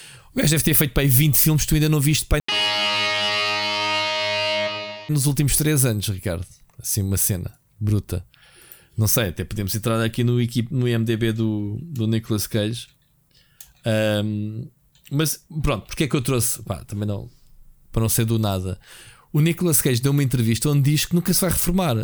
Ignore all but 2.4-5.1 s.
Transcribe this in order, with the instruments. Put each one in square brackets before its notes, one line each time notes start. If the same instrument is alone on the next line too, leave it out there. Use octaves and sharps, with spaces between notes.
[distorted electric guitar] D#4 G#4